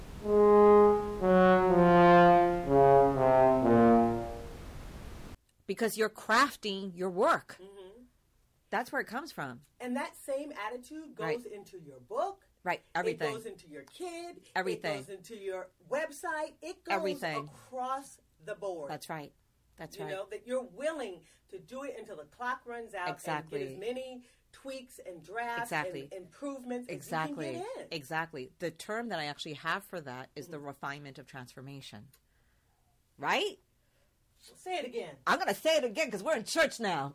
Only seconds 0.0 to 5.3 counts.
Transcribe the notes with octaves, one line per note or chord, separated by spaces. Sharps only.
G#3
F#3
F3
C#3
C3
A#2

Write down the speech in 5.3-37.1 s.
Because you're crafting your work. Mm-hmm. That's where it comes from. And that same attitude goes Right. into your book. Right. Everything. It goes into your kid. Everything. It goes into your website. It goes Everything. across the board. That's right. That's you right. know that you're willing to do it until the clock runs out Exactly. and get as many tweaks and drafts Exactly. and improvements exactly. as you can get in. Exactly. The term that I actually have for that is the refinement of transformation. Right? Say it again. I'm going to say it again because we're in church now.